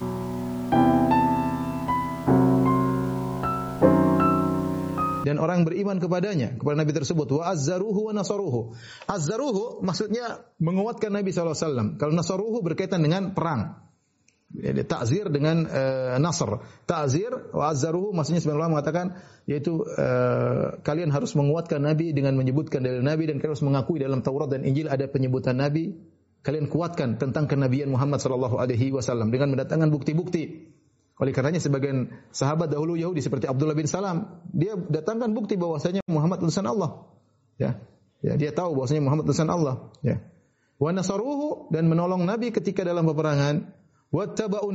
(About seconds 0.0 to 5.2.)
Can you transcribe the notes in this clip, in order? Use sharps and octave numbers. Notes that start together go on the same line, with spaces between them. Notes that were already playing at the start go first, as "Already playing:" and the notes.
Already playing: E2 B2 F#3
E2 C3 E3 G5
A5
B5
C2 C3 F#3
C6
E6
F#2 D#3 F#3 C4
E6
D#6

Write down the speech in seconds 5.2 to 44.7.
dan orang beriman kepadanya, kepada Nabi tersebut wa azzaruhu wa nasaruhu. Azzaruhu maksudnya menguatkan Nabi SAW. Kalau nasaruhu berkaitan dengan perang. Jadi takzir dengan uh, nasr. Takzir wa azzaruhu maksudnya sebenarnya Allah mengatakan yaitu uh, kalian harus menguatkan Nabi dengan menyebutkan dari Nabi dan kalian harus mengakui dalam Taurat dan Injil ada penyebutan Nabi kalian kuatkan tentang kenabian Muhammad sallallahu alaihi wasallam dengan mendatangkan bukti-bukti. Oleh karenanya sebagian sahabat dahulu Yahudi seperti Abdullah bin Salam, dia datangkan bukti bahwasanya Muhammad utusan Allah. Ya. Ya, dia tahu bahwasanya Muhammad utusan Allah, ya. Wa nasaruhu dan menolong Nabi ketika dalam peperangan. Wattaba'un